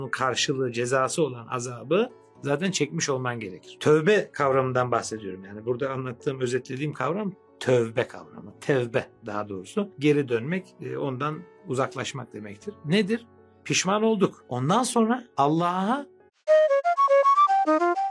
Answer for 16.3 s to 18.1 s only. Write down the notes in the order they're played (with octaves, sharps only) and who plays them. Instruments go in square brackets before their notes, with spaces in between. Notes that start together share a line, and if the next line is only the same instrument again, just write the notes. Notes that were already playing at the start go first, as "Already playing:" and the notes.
[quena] D#5
C#5
F5
C#6
C#5
C#6
D6
G5
D#4
F4
G5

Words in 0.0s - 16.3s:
onun karşılığı cezası olan azabı zaten çekmiş olman gerekir. Tövbe kavramından bahsediyorum. Yani burada anlattığım, özetlediğim kavram tövbe kavramı. Tevbe daha doğrusu. Geri dönmek, e, ondan uzaklaşmak demektir. Nedir? Pişman olduk. Ondan sonra Allah'a